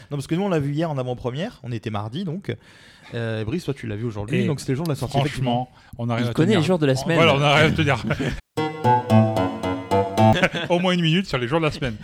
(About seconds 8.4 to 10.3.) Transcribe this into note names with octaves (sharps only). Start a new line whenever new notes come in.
D#3
B2
A2
F#2
F#2
G2
A2